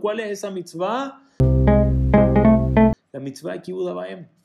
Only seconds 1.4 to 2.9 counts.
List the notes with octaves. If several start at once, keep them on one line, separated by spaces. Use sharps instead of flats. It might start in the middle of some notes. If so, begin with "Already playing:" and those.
Already playing: C2 C3
G#3
C2 C3 G#3
G#3
A3
A3